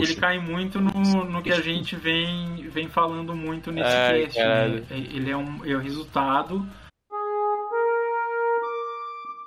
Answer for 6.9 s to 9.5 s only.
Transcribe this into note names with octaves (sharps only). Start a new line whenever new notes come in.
G#4
A#4
D6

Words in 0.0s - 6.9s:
ele cai muito no, no que a gente vem, vem falando muito nesse Ai, cast. Né? Ele é, um, é o resultado